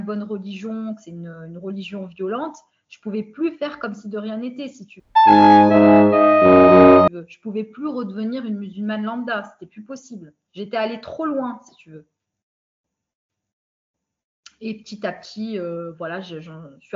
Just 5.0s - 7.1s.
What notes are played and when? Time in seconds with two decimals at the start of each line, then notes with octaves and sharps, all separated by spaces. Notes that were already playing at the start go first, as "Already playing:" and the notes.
5.16 A5
5.27 G#2 G#5
5.70 G#2 E5
6.13 D#5
6.42 F#2
6.70 F#2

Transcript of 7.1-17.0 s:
veux. Je pouvais plus redevenir une musulmane lambda, c'était plus possible. J'étais allée trop loin, si tu veux. Et petit à petit, euh, voilà, je, suis